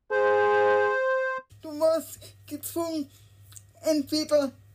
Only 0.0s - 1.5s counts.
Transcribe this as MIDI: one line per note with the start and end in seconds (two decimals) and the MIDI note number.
0.11 0.94 68
0.11 1.38 72